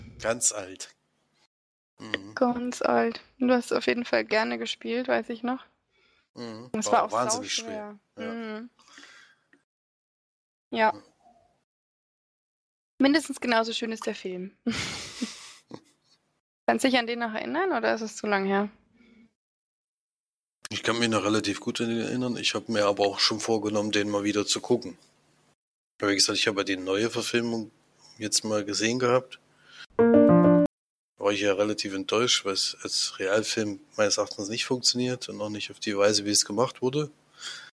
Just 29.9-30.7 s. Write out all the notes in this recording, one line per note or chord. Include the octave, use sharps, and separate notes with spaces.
A#3
D4
F3
D4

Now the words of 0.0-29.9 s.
Ganz alt. Mhm. Ganz alt. Du hast auf jeden Fall gerne gespielt, weiß ich noch. Mhm. Das war, war auch wahnsinnig schwer. Ja. Mhm. ja. Mindestens genauso schön ist der Film. Kannst du dich an den noch erinnern oder ist es zu lang her? Ich kann mich noch relativ gut an den erinnern. Ich habe mir aber auch schon vorgenommen, den mal wieder zu gucken. Wie gesagt, ich habe ja die neue Verfilmung jetzt mal gesehen gehabt.